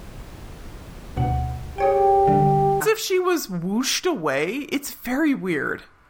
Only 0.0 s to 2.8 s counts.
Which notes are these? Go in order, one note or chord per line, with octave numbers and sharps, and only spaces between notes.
D2 B2 F#5
G4 G#4 C#5 G5
D3 G3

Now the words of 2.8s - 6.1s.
as if she was whooshed away. It's very weird.